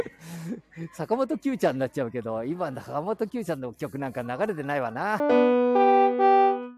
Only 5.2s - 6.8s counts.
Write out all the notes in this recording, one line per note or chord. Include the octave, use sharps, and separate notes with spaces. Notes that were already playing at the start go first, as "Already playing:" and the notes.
Already playing: D4
B3
G4
G4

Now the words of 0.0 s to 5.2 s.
坂本九ちゃんになっちゃうけど、今、坂本九ちゃんの曲なんか流れてないわな。